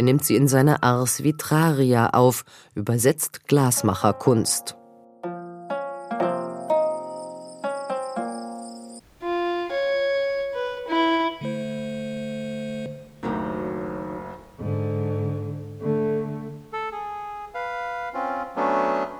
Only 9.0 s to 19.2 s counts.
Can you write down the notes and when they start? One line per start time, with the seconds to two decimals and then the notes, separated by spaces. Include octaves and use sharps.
9.22 F4
9.72 C#5
10.53 B4
10.88 E4
11.41 D3 A3 C5
13.23 F#1 D2 D#3 F#3 G4
14.59 G#2 D3
15.81 D3 A3
16.73 A4
16.92 G#4
17.54 B4 F5
18.14 C4 C#4 F4
18.56 F#3 A3 B3 C#4 D4